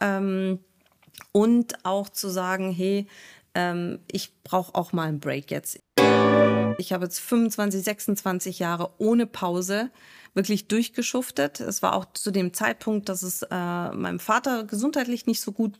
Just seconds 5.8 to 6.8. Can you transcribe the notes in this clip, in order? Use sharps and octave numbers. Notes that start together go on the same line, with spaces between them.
A2 C#4 D4 F#4 G4 A#4 B4 D5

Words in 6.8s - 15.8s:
Ich habe jetzt 25, 26 Jahre ohne Pause wirklich durchgeschuftet. Es war auch zu dem Zeitpunkt, dass es äh, meinem Vater gesundheitlich nicht so gut